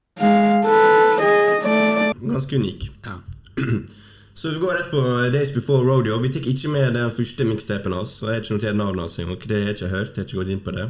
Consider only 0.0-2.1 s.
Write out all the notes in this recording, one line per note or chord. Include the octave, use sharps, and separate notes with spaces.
G#3 F5
A4 B4
G#4 D#5
A3 D5